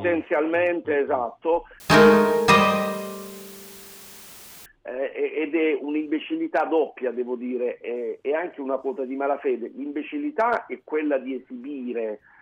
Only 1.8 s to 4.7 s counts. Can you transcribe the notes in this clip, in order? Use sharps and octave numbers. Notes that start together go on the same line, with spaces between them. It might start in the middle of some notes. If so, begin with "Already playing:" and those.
G#3 A3 D#4 A#4
G3 G4 C5 D#5